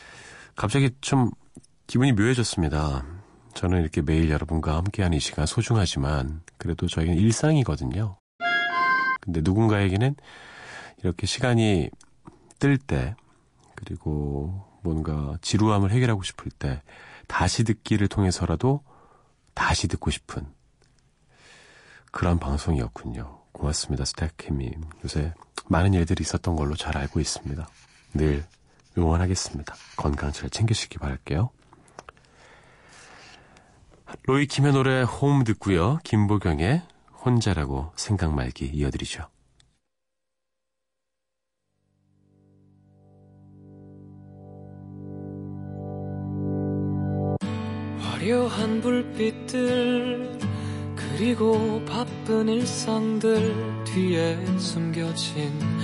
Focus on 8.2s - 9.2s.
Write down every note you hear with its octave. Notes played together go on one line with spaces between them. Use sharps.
F5 G#6
C6 G6